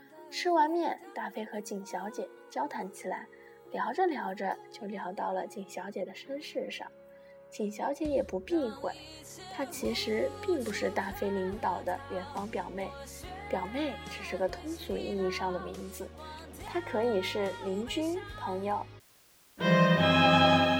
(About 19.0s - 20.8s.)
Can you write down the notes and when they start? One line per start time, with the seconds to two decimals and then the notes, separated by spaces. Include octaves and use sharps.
19.59 E3 F3 G3 C5 D#5
19.99 F#2 E3 C4 D#5 G#5 E6